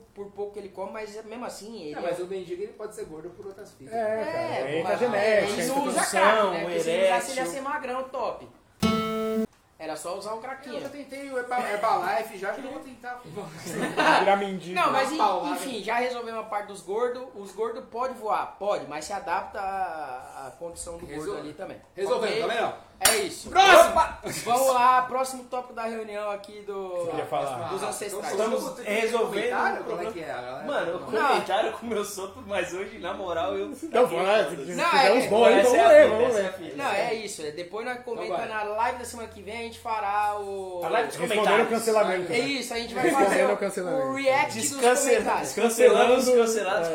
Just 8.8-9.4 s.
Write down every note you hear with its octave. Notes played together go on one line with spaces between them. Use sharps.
A3